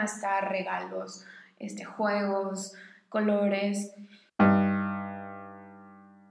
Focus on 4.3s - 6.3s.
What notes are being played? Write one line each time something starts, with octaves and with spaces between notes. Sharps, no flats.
G2 D#4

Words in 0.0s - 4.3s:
a estar, regalos, este, juegos, colores